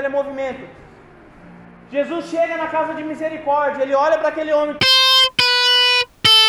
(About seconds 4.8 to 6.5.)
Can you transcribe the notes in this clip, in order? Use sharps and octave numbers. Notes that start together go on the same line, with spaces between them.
C5
B4
A4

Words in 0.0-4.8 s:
é movimento. Jesus chega na casa de misericórdia. Ele olha para aquele homem,